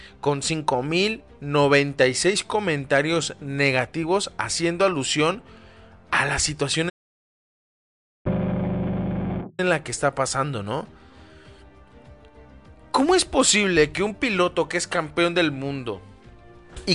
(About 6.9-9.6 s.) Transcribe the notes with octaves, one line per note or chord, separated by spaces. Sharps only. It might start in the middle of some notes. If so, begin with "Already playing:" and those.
F#1 B2 F3 G3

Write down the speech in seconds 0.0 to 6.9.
con 5.096 comentarios negativos, haciendo alusión a la situación